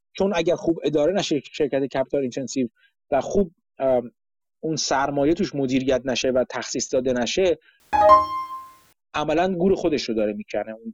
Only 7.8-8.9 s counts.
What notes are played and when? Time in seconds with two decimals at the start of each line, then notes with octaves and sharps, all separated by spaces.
7.93 G#5
8.01 D#5
8.09 C6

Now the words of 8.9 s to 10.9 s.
عملا گور خودش رو داره می‌کنه